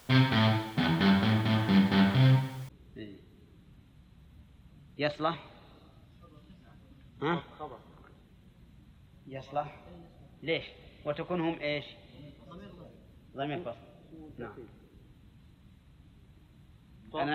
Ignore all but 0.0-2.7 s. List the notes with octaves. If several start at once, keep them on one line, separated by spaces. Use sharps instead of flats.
C3
A2
E2
G2
A2
A2
G2
G2
C3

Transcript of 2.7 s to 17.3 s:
إيه. يصلح؟ ها؟ خبر. يصلح؟ ليش؟ وتكون هم إيش؟ ضمير فصل. نعم. أنا